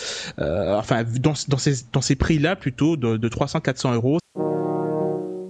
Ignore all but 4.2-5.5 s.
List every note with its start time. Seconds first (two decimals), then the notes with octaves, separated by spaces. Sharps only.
4.36 A#2 D#3 F#3
5.00 F#3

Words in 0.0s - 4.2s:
euh, enfin dans, dans ces dans ces prix là plutôt de, de 300 400 euros